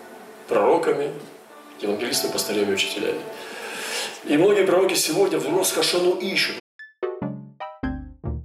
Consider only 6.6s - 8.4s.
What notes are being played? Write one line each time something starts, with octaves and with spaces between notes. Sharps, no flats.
A6
F#4 G4 A4 B4 D#5
C#3 F#3 G#3 D4
D#5 G5 B5 E6
G1 D2 C4 D4 G6 G#6
D2 A#2 D#3